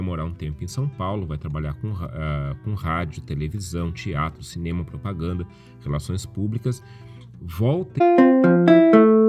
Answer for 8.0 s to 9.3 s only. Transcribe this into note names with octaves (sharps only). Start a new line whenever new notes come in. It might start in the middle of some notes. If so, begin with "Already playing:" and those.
Already playing: F4
C4
F3
E4
A3